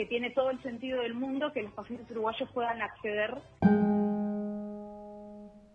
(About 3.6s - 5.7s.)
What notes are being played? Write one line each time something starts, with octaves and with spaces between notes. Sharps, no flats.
G#3 G5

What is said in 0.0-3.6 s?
tiene todo el sentido del mundo que los pacientes uruguayos puedan acceder